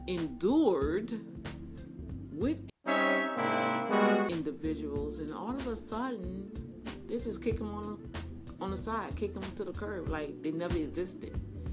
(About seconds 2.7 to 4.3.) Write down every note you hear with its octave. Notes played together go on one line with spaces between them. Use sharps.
G3 C4 C#4 D#4 C#5 E5
G#2 C3 A#3 C4 D4 E4
G3 G#3 B3 F#4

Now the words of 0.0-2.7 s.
endured with